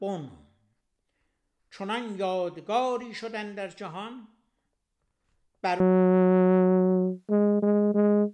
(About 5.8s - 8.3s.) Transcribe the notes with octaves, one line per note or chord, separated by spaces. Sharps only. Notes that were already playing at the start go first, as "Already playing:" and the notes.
Already playing: F#3
G#3
G#3
G#3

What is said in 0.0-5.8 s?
بن. چنان یادگاری شدن در جهان بر